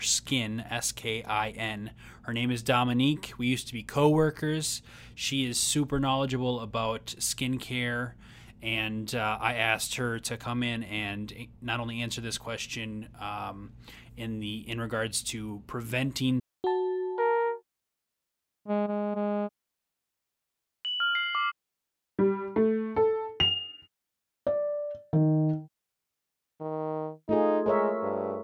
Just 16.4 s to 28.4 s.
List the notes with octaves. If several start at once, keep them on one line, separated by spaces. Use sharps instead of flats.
F#4 A5
A#4
G#3
G#3
G#3
F#7
F6
C7
D6
G3
A3
A4
F7
D5
D#3
D#3
A3 D#4 F4 G#4
G#3 A#4 C#5 E5
G2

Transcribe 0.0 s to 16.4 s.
skin, S K I N. Her name is Dominique. We used to be co workers. She is super knowledgeable about skincare and uh, I asked her to come in and not only answer this question um, in the in regards to preventing